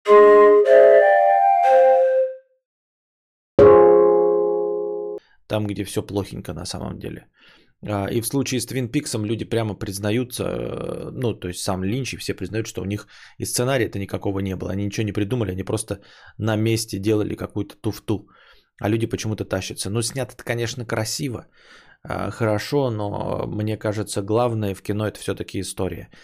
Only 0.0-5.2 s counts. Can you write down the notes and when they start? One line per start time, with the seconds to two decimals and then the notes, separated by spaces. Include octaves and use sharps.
0.06 D4 G#4 D#5 C6
0.65 G#4 C5 D5 E5
0.99 F5 G5
1.64 C5
3.59 F4 G#4 C5 C#5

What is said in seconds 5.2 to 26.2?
Там, где все плохенько на самом деле. А, и в случае с Твин Пиксом люди прямо признаются, э, ну, то есть сам Линч и все признают, что у них и сценария-то никакого не было. Они ничего не придумали, они просто на месте делали какую-то туфту. А люди почему-то тащатся. Ну, снято это, конечно, красиво, а, хорошо, но мне кажется, главное в кино это все-таки история.